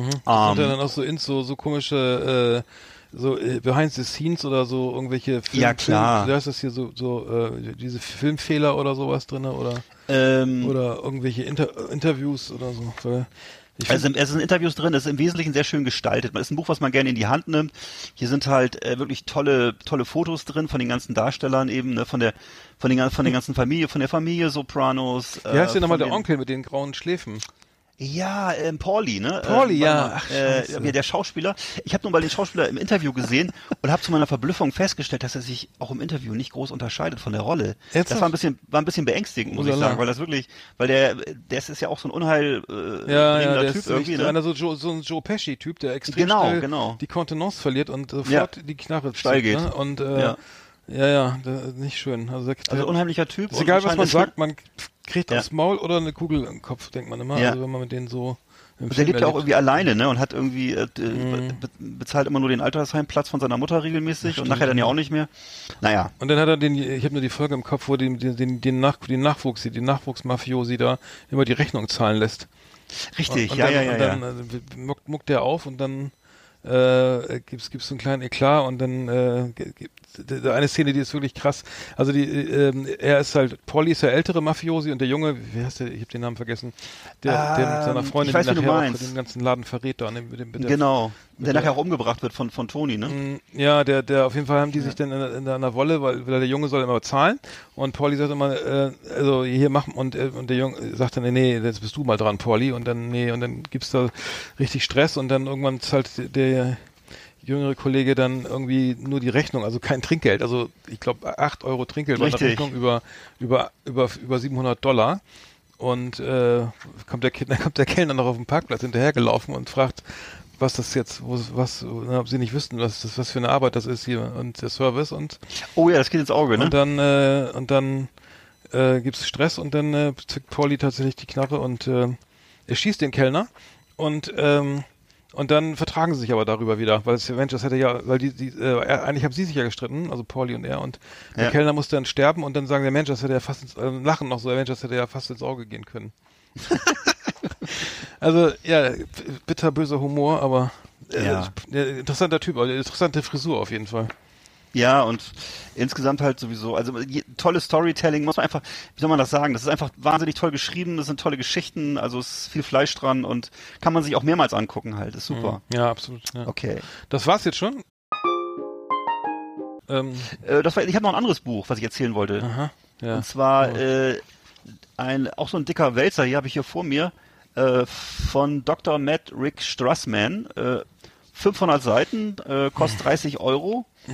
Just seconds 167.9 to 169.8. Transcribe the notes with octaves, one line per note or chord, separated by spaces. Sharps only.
D#6
F4 G#4 C5 D6
D4 G#4 C5
D4 G#4 C5 C6
A#5
D#4 A#4 G#5
D#4 G4 C5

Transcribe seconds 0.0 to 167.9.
Ähm, Sind da dann auch so ins so, so komische äh, so äh, Behind the Scenes oder so irgendwelche Film, Ja, klar. Film, da ist das hier so so äh, diese Filmfehler oder sowas drinne oder ähm, oder irgendwelche Inter Interviews oder so. Ich Also es sind Interviews drin, es ist im Wesentlichen sehr schön gestaltet. Es ist ein Buch, was man gerne in die Hand nimmt. Hier sind halt äh, wirklich tolle, tolle Fotos drin von den ganzen Darstellern eben, ne, von der, von den, von der ganzen Familie, von der Familie Sopranos. wie heißt denn nochmal von der den- Onkel mit den grauen Schläfen? Ja, ähm, Pauli, ne? Pauli, ähm, ja. Ach, äh, der Schauspieler. Ich habe nur mal den Schauspieler im Interview gesehen und habe zu meiner Verblüffung festgestellt, dass er sich auch im Interview nicht groß unterscheidet von der Rolle. Ernsthaft? Das war ein bisschen, war ein bisschen beängstigend, muss ich sagen, weil das wirklich, weil der, der ist ja auch so ein unheil äh, Ja, ja, der Typ ist irgendwie, ne? einer so, Joe, so ein Joe Pesci-Typ, der extrem Genau, schnell genau. die Kontenance verliert und sofort Ja. die Knarre Steil zieht, geht. Ne? Und äh, Ja. Ja, ja, nicht schön. Also, der, Also unheimlicher Typ. ist egal, was man sagt, man kriegt Ja. aufs Maul oder eine Kugel im Kopf, denkt man immer. Ja. Also wenn man mit denen so im Und der Film lebt ja auch irgendwie alleine, ne? Und hat irgendwie äh, d- Mhm. be bezahlt immer nur den Altersheimplatz von seiner Mutter regelmäßig und nachher dann ja auch nicht mehr. Naja, Und dann hat er den, ich habe nur die Folge im Kopf, wo den, den, den, Nach, den Nachwuchs, den Nachwuchsmafiosi da immer die Rechnung zahlen lässt. richtig, und, und ja, dann, ja, ja, und ja. dann äh, muckt, muckt der auf und dann äh, gibt's gibt's so einen kleinen Eklat und dann äh, gibt eine Szene, die ist wirklich krass. Also die, äh, ähm, er ist halt, Polly ist der ältere Mafiosi und der Junge, wie heißt der? Ich habe den Namen vergessen. Der, der mit seiner Ähm, Freundin weiß, nachher auch den ganzen Laden verrät da. Ne, mit dem, mit der Genau. Der der- nachher auch umgebracht wird von, von Toni, ne? Mm, Ja, der, der, auf jeden Fall haben die sich dann in, in einer Wolle, weil, weil der Junge soll immer zahlen und Pauli sagt immer, äh, also hier machen und, äh, und der Junge sagt dann, nee, nee, jetzt bist du mal dran, Pauli und dann, nee, und dann gibt's da richtig Stress und dann irgendwann zahlt der jüngere Kollege dann irgendwie nur die Rechnung, also kein Trinkgeld, also ich glaube 8 Euro Trinkgeld bei einer Richtig. Rechnung über, über, über, über 700 Dollar und äh, kommt der, dann kommt der Kellner noch auf den Parkplatz hinterhergelaufen und fragt, was das jetzt, wo, was, na, ob sie nicht wüssten, was das, was für eine Arbeit das ist hier und der Service und Oh ja, das geht ins Auge, ne? und dann äh, und dann äh, gibt's Stress und dann äh, zückt Pauli tatsächlich die Knarre und äh, er schießt den Kellner und ähm, und dann vertragen sie sich aber darüber wieder, weil das hätte ja, weil die, die äh, eigentlich haben sie sich ja gestritten, also Pauli und er und der Ja. Kellner musste dann sterben und dann sagen der Mensch, das hätte ja fast ins, äh, lachen noch so, der das hätte ja fast ins Auge gehen können. also ja, bitterböser Humor, aber äh, Ja. äh, interessanter Typ, also interessante Frisur auf jeden Fall. Ja, und insgesamt halt sowieso, also je, tolles Storytelling, muss man einfach, wie soll man das sagen, das ist einfach wahnsinnig toll geschrieben, das sind tolle Geschichten, also es ist viel Fleisch dran und kann man sich auch mehrmals angucken halt, ist super. Ja, absolut. Ja. Okay. Das war's jetzt schon.